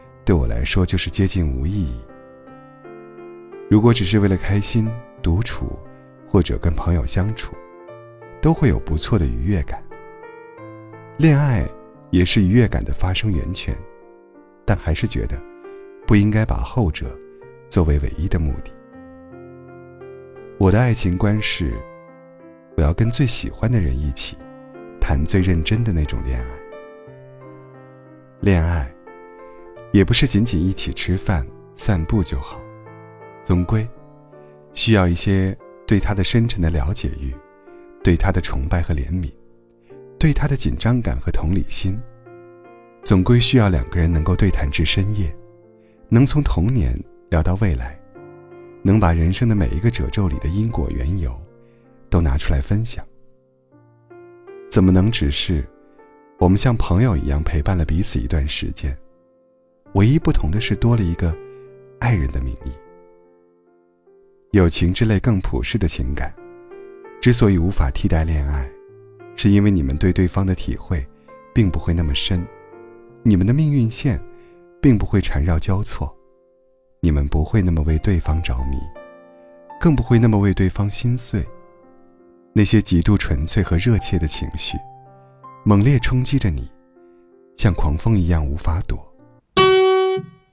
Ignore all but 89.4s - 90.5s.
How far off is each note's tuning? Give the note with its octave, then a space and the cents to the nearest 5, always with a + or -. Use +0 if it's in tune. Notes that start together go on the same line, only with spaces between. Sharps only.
F#4 +40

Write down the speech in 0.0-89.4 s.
对我来说就是接近无意义。如果只是为了开心、独处，或者跟朋友相处，都会有不错的愉悦感。恋爱。也是愉悦感的发生源泉，但还是觉得不应该把后者作为唯一的目的。我的爱情观是，我要跟最喜欢的人一起谈最认真的那种恋爱。恋爱也不是仅仅一起吃饭、散步就好，总归需要一些对他的深沉的了解欲，对他的崇拜和怜悯。对他的紧张感和同理心，总归需要两个人能够对谈至深夜，能从童年聊到未来，能把人生的每一个褶皱里的因果缘由，都拿出来分享。怎么能只是我们像朋友一样陪伴了彼此一段时间？唯一不同的是多了一个爱人的名义。友情之类更普世的情感，之所以无法替代恋爱。是因为你们对对方的体会，并不会那么深，你们的命运线，并不会缠绕交错，你们不会那么为对方着迷，更不会那么为对方心碎。那些极度纯粹和热切的情绪，猛烈冲击着你，像狂风一样无法躲，